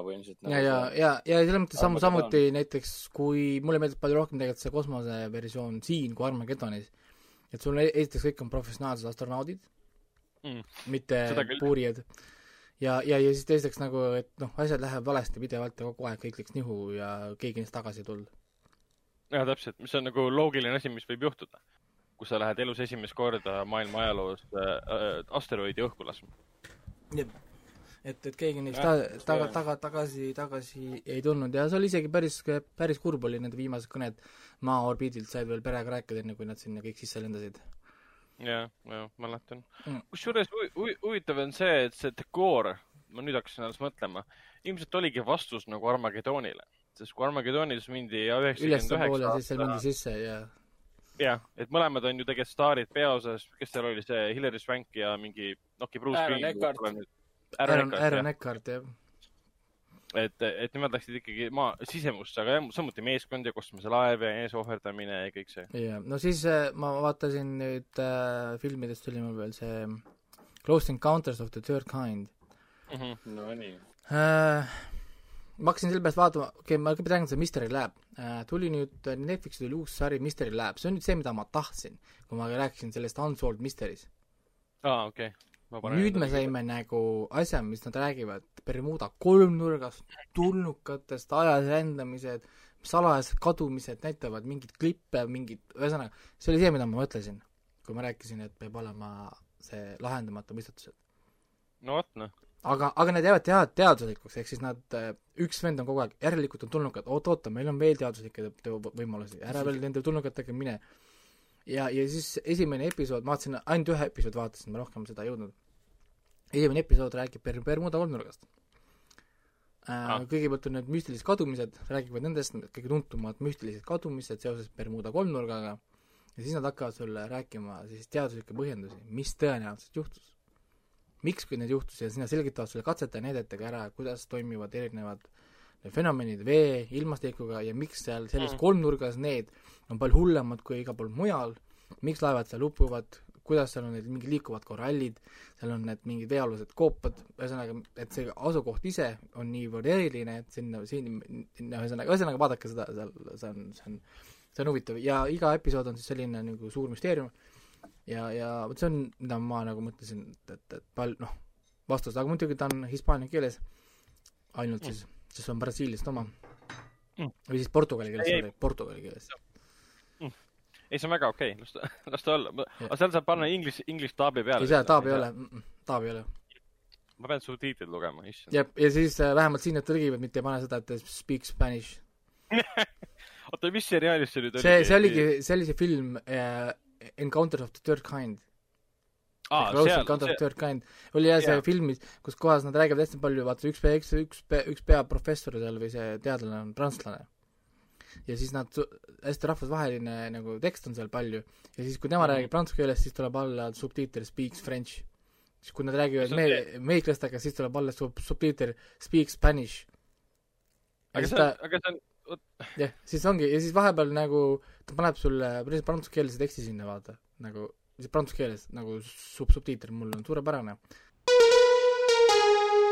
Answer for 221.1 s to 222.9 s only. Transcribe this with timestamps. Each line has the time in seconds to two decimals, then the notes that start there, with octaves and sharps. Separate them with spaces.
221.28 B4
221.40 A#4
221.51 B4
222.08 A#4
222.29 G#4